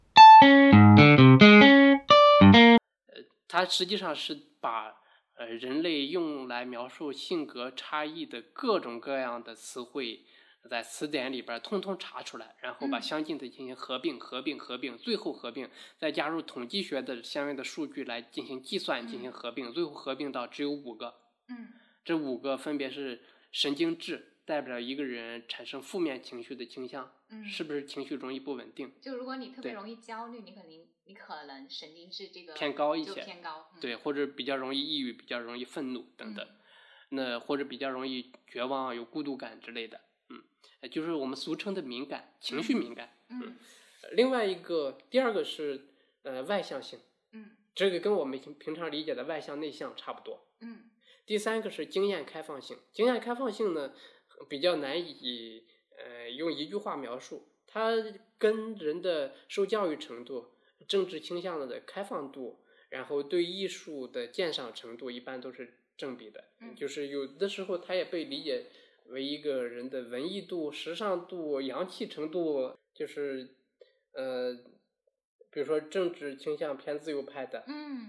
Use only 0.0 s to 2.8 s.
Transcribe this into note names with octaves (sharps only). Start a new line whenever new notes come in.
A5
C#4
G#2
D3
C3
G#3
C#4
D5
G2
A#3